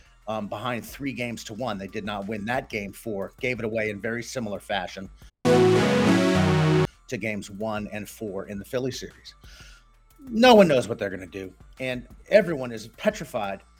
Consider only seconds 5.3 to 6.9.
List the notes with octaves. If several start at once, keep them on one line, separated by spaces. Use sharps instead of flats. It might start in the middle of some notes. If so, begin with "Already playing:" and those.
A2 E3 B3 F#4
F#2 C#3 G#3 B3
A2 F#3 C#4 E4
F#2 D#3 F#3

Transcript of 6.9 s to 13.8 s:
to games one and four in the Philly series. No one knows what they're going to do. And everyone is petrified